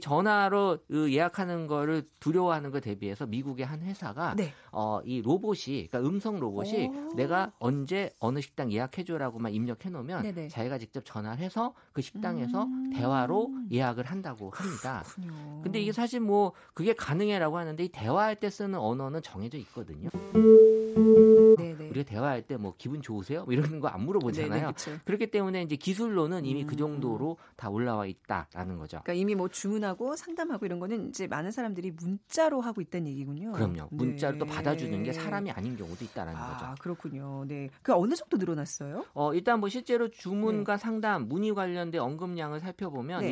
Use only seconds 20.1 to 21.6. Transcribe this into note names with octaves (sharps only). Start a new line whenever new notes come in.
G3
A3
A3
A3
A3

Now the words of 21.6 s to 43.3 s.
네네. 우리가 대화할 때뭐 기분 좋으세요? 뭐 이런 거안 물어보잖아요. 네네, 그렇기 때문에 이제 기술로는 이미 그 음. 그 정도로 다 올라와 있다라는 거죠. 그러니까 이미 뭐 주문하고 상담하고 이런 거는 이제 많은 사람들이 문자로 하고 있다는 얘기군요. 그럼요. 네. 또 받아주는 게 사람이 아닌 경우도 있다라는 아, 거죠. 그렇군요. 네. 그 어느 정도 늘어났어요? 어, 일단 뭐 실제로 주문 주문과 네. 상담, 문의 관련된 언급량을 살펴보면 네.